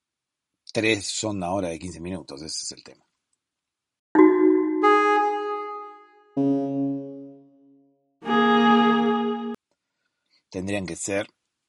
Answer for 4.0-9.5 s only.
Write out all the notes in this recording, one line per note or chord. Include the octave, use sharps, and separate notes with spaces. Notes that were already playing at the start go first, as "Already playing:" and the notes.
D#4 F#4
G#4
C#3
A#3 G#4